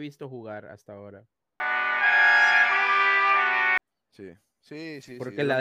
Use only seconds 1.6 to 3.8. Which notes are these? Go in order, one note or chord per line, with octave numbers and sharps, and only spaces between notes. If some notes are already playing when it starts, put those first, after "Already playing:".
Already playing: G#3 B3 D4 F#4
G3 A#3 D4 F#4 G#5
B3 E4 G4
G3 B3 D4 F#4